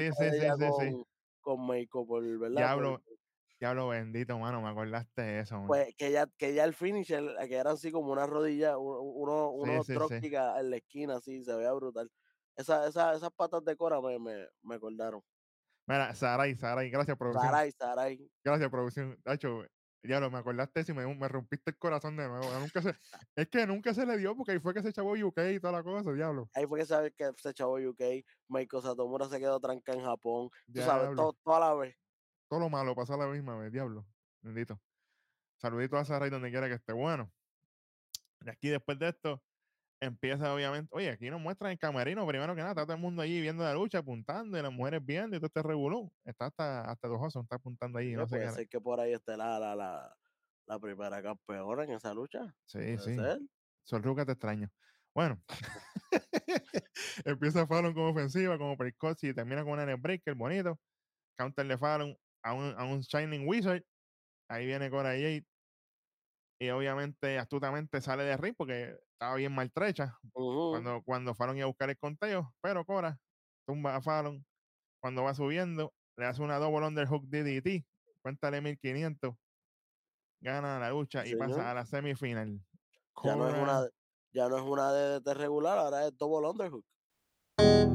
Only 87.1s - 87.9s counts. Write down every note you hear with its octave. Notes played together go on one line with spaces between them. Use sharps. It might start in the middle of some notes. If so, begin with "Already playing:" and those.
E2 B2 G3 G#3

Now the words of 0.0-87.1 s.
lucha sí, con, con Meiko, por, ¿verdad? Diablo, Por- diablo bendito, mano, me acordaste de eso. man. pues que ya, que ya el finisher, que era así como una rodilla, u- uno, Sí, en la esquina, así, se veía brutal. Esa, esa, esas patas de Cora me, me, me acordaron. Mira, Saray, Saray, gracias, producción. Sarai, Sarai. Gracias, producción. Hacho, diablo, me acordaste y me, me rompiste el corazón de nuevo. Nunca se, es que nunca se le dio porque ahí fue que se echó UK y toda la cosa, diablo. Ahí fue que sabes que se echó UK, Meiko Satomura se quedó trancada en Japón. Tú sabes, Diablo. todo, toda la vez. Todo lo malo pasó a la misma vez, diablo. Bendito. Saludito a Saray donde quiera que esté. Bueno, y aquí después de esto, empieza obviamente. Oye, aquí nos muestran el camerino, primero que nada, está todo el mundo allí viendo la lucha, apuntando, y las mujeres viendo, y todo este revolú. Está hasta, hasta dos osos, está apuntando ahí. Oye, no sé puede qué. ser que por ahí esté la, la, la, la primera campeona en esa lucha. Sí, sí. ser. Solruca te extraño. Bueno, empieza Fallon como ofensiva, como Percott y termina con un breaker bonito. Counter de Fallon a un, a un Shining Wizard. Ahí viene Cora Jade. Y obviamente, astutamente sale de ring porque estaba bien maltrecha cuando, cuando Fallon iba a buscar el conteo. Pero Cora tumba a Fallon. Cuando va subiendo, le hace una double underhook DDT. Cuéntale 1500. Gana la lucha Sí, y pasa señor. a la semifinal. Ya no es una, de- ya no es una DDT regular, ahora es double underhook.